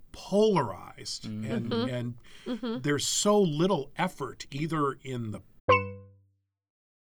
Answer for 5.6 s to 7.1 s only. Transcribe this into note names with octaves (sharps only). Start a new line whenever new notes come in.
G2 B4 C6 C#7 E7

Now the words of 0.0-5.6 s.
polarized. Mm-hmm. And, mm-hmm. and mm-hmm. there's so little effort either in the